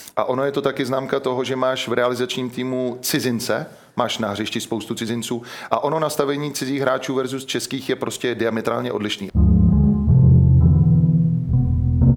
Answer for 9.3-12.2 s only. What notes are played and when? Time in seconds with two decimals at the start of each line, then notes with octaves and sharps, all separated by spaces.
9.35 D2 G2 F3 G#3
9.68 D2 G#3
10.07 E2 G#2 C3 F3
10.61 B2 D3 E3
11.49 E1 B2
12.01 E1 C2 C3 A#3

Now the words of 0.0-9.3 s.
A ono je to taky známka toho, že máš v realizačním týmu cizince, máš na hřišti spoustu cizinců a ono nastavení cizích hráčů versus českých je prostě diametrálně odlišný.